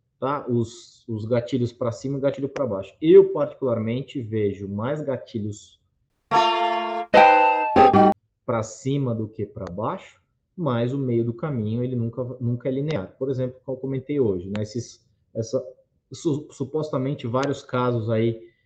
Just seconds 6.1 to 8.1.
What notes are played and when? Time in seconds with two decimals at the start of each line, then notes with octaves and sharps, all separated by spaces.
6.31 A3 A#3 F4
7.14 D#4 B4 C5 D#5 G5 A5
7.76 B3 G4 G#4
7.93 G3 D#4 F#4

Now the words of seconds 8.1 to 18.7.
para cima do que para baixo, mas o meio do caminho ele nunca, nunca é linear. Por exemplo, como eu comentei hoje, né, esses, essa, su, supostamente vários casos aí